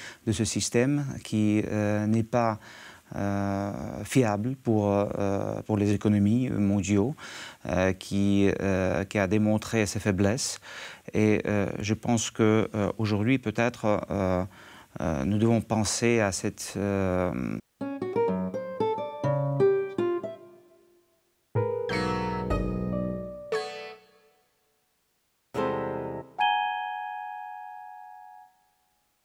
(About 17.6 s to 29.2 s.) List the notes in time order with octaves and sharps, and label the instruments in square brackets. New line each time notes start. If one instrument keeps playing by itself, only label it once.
[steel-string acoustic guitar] C#4
F#4
A#4
F#2
C5
A4
D5
C#3
G4
F4
E5
[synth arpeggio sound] A2 [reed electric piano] G#4 A#4 B4
[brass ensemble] B1 G#2 [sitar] F#3 A3 A#3 [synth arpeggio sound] G6 C#7
[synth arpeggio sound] G1 D4 [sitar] D#5
[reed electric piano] D5
[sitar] A3 B3 [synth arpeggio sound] A4 C#6 G#6
[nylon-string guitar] E2 C3 G3 G#3 A4 C5
[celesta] F#5 G#5 A#5 G#6 D#7 G7